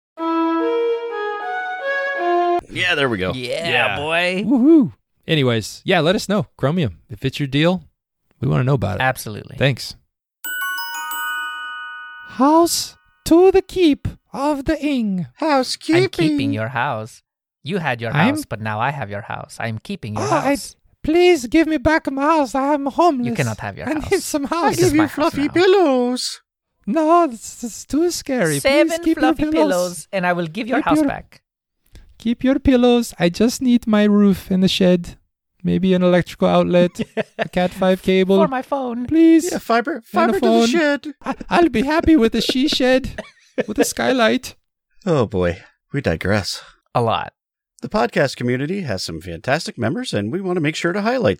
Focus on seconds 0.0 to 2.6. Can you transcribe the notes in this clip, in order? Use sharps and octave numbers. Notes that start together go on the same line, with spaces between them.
E4
A#4
G#4
F#5
C#5
F4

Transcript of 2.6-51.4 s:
Yeah, there we go. Yeah, Yeah. boy. Woohoo! Anyways, yeah, let us know. Chromium, if it's your deal, we want to know about it. Absolutely. Thanks. House to the keep of the ing. Housekeeping. I'm keeping your house. You had your I'm- house, but now I have your house. I'm keeping your Oh, I- house. Please give me back my house. I am homeless. You cannot have your I house. I need some house. This is give you fluffy now. pillows. No, it's, it's too scary. Seven Please keep fluffy your pillows. and I will give your Keep house your- back. Keep your pillows. I just need my roof and the shed. Maybe an electrical outlet, a Cat 5 cable. For my phone. Please. Yeah, fiber, fiber to the shed. I- I'll be happy with a she shed with a skylight. Oh boy, we digress. A lot. The podcast community has some fantastic members, and we want to make sure to highlight